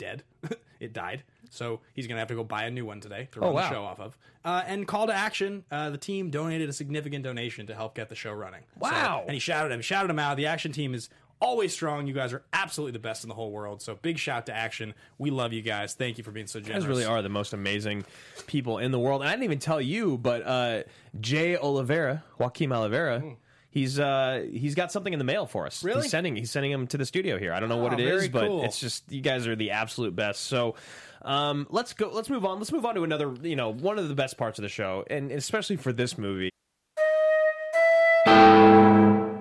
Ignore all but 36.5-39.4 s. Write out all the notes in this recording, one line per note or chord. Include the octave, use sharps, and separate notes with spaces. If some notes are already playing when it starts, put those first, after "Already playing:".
D#5
E5
G#2 E4 A4 G5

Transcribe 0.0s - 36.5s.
dead. it died, so he's gonna have to go buy a new one today to run Oh, wow. the show off of. Uh, and call to action, uh, the team donated a significant donation to help get the show running. So- Wow. and he shouted him, shouted him out. The Action team is always strong. You guys are absolutely the best in the whole world. So big shout to Action. We love you guys. Thank you for being so You generous. guys really are the most amazing people in the world. And I didn't even tell you, but uh, Jay Oliveira, Joaquim Oliveira, he's uh, he's got something in the mail for us. Really? He's sending he's sending him to the studio here. I don't know what Oh, it is, very but it's just you guys are the absolute best. So. Um, let's go. Let's move on. Let's move on to another. You know, one of the best parts of the show, and especially for this movie,